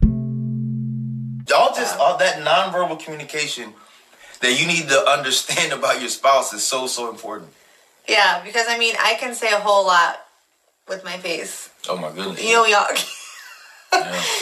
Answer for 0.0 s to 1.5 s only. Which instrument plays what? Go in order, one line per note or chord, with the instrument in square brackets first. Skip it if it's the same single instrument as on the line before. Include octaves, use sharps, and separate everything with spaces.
[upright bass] C3 A3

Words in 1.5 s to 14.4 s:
All just all that nonverbal communication that you need to understand about your spouse is so so important. Yeah, because I mean, I can say a whole lot with my face. Oh my goodness. You know, we all Yeah.